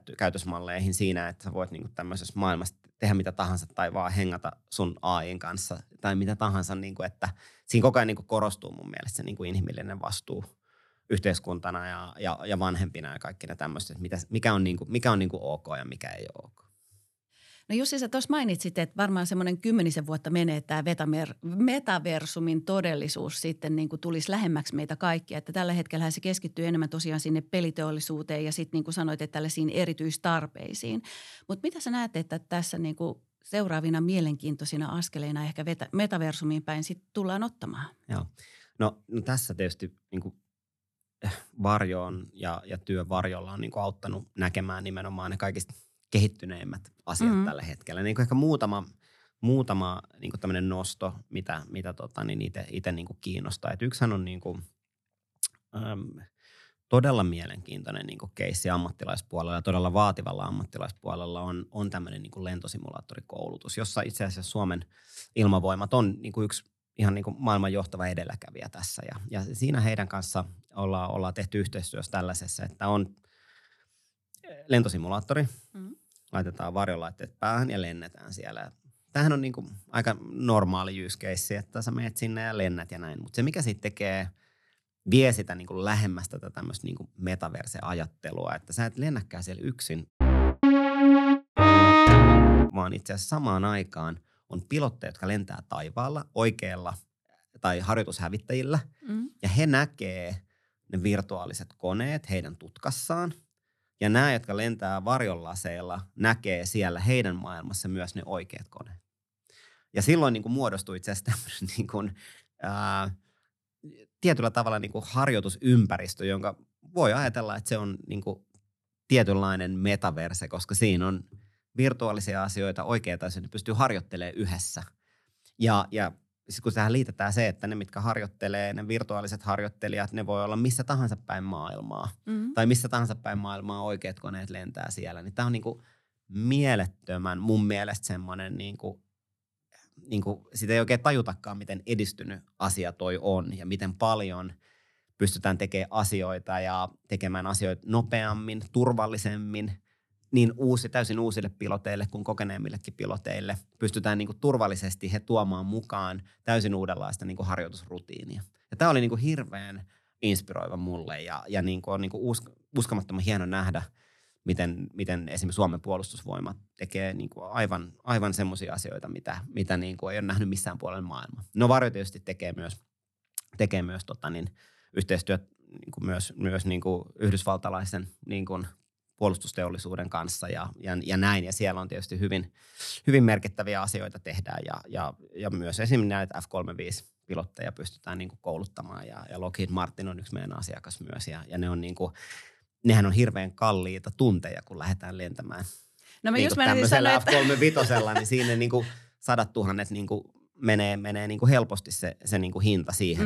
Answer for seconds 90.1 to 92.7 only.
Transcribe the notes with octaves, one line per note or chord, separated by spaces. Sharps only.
C2
C#4
G2 D#4
C2 A#2 C#3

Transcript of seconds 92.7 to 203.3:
vaan itse asiassa samaan aikaan on pilotteja, jotka lentää taivaalla oikealla tai harjoitushävittäjillä, mm. ja he näkee ne virtuaaliset koneet heidän tutkassaan– ja nämä, jotka lentää varjonlaseilla, näkee siellä heidän maailmassa myös ne oikeat koneet. Ja silloin niin kuin muodostui itse asiassa niin kuin, ää, tietyllä tavalla niin kuin harjoitusympäristö, jonka voi ajatella, että se on niin kuin tietynlainen metaverse, koska siinä on virtuaalisia asioita, oikeita asioita, pystyy harjoittelemaan yhdessä. Ja, ja siis kun tähän liitetään se, että ne, mitkä harjoittelee, ne virtuaaliset harjoittelijat, ne voi olla missä tahansa päin maailmaa. Mm-hmm. Tai missä tahansa päin maailmaa oikeat koneet lentää siellä. Niin tämä on niinku mielettömän mun mielestä semmoinen, niinku, niinku, sitä ei oikein tajutakaan, miten edistynyt asia toi on ja miten paljon pystytään tekemään asioita ja tekemään asioita nopeammin, turvallisemmin– niin uusi, täysin uusille piloteille kuin kokeneemmillekin piloteille pystytään niin kuin turvallisesti he tuomaan mukaan täysin uudenlaista niin kuin harjoitusrutiinia. Ja tämä oli niin kuin hirveän inspiroiva mulle ja, ja niin kuin on niin kuin usk, uskomattoman hieno nähdä, miten, miten esimerkiksi Suomen puolustusvoimat tekee niin kuin aivan, aivan semmoisia asioita, mitä, mitä niin kuin ei ole nähnyt missään puolella maailmaa. No Varjo tietysti tekee myös, tekee myös tota niin, yhteistyöt niin kuin myös, myös niin kuin yhdysvaltalaisen niin kuin puolustusteollisuuden kanssa ja, ja, ja näin. Ja siellä on tietysti hyvin, hyvin merkittäviä asioita tehdään ja, ja, ja myös esimerkiksi näitä F-35-pilotteja pystytään niin kuin kouluttamaan ja, ja Lockheed Martin on yksi meidän asiakas myös ja, ja ne on niin kuin, nehän on hirveän kalliita tunteja, kun lähdetään lentämään. No mä niin just tämmöisellä F-35, niin siinä niin kuin sadat tuhannet niin kuin menee, menee niin kuin helposti se, se niin kuin hinta siihen.